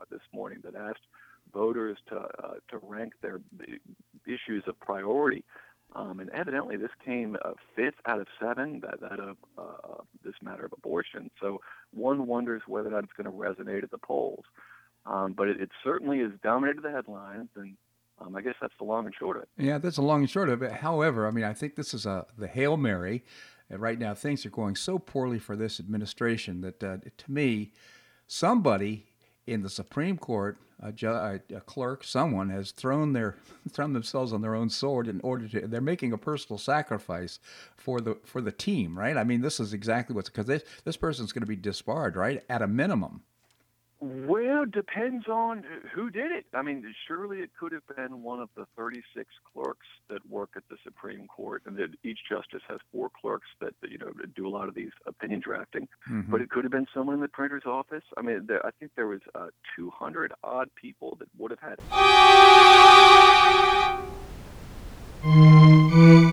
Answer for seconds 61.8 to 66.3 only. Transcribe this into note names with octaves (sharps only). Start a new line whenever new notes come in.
F#4 G4 G5 G#5 D6 D#6
D#3 C6
E3 B4 D6 C#7